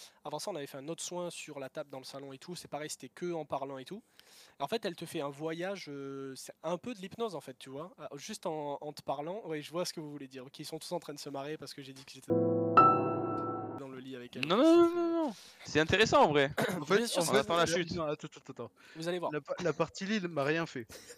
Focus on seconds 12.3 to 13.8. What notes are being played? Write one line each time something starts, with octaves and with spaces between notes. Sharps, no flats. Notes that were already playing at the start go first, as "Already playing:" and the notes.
Already playing: A2 F3 B3 E4
E6